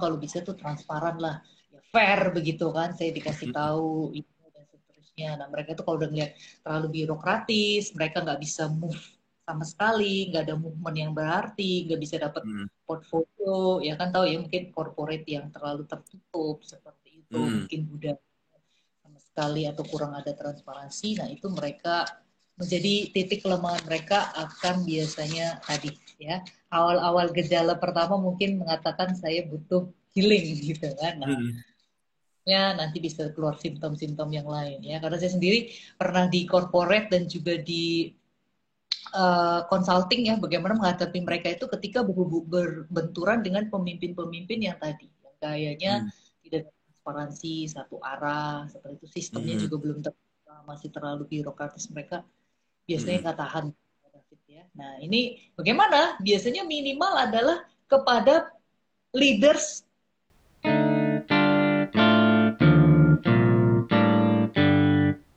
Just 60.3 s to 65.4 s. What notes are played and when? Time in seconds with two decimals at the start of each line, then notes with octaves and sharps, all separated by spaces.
60.65 D3 A3 D#4
61.30 D3 G3 D4 F4
61.95 A2 A3 D4 F4
62.61 D#2 D3 F3
63.26 C2 A#2 F3
63.91 A2 G3 A#3 D4
64.56 G2 D3 G3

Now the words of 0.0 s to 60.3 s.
kalau bisa tuh transparan lah, ya fair begitu kan. Saya dikasih mm-hmm. tahu itu dan seterusnya. Nah mereka itu kalau udah ngeliat terlalu birokratis, mereka nggak bisa move sama sekali, nggak ada movement yang berarti, nggak bisa dapat mm. portfolio, ya kan tahu ya mungkin corporate yang terlalu tertutup seperti itu, mm. mungkin budaya sekali atau kurang ada transparansi, nah itu mereka menjadi titik kelemahan mereka akan biasanya tadi ya awal-awal gejala pertama mungkin mengatakan saya butuh healing gitu kan nah hmm. ya nanti bisa keluar simptom-simptom yang lain ya karena saya sendiri pernah di corporate dan juga di uh, consulting ya bagaimana menghadapi mereka itu ketika berbenturan dengan pemimpin-pemimpin yang tadi yang kayaknya hmm. Transparansi satu arah seperti itu sistemnya hmm. juga belum ter masih terlalu birokratis mereka biasanya hmm. nggak hmm. tahan ya. Nah ini bagaimana? Biasanya minimal adalah kepada leaders